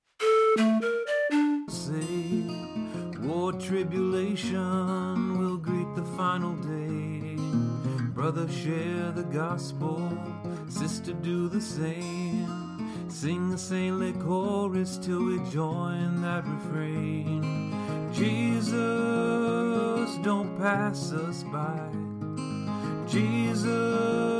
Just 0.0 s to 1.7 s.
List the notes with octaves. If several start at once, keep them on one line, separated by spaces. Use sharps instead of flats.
A4
A3
A#4
D5
D4